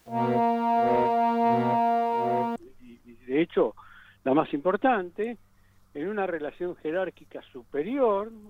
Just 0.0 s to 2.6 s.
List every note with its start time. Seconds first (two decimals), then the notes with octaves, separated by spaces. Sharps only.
0.08 B2 A#3
0.77 B2
1.45 B2
2.14 B2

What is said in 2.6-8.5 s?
y, y de hecho la más importante, en una relación jerárquica superior,